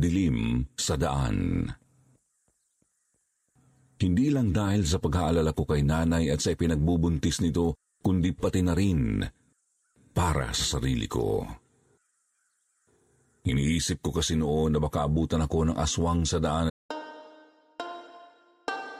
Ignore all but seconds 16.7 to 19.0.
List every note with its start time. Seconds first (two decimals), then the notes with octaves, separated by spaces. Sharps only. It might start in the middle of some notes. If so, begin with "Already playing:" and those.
16.90 D#4
17.80 F4
18.68 G4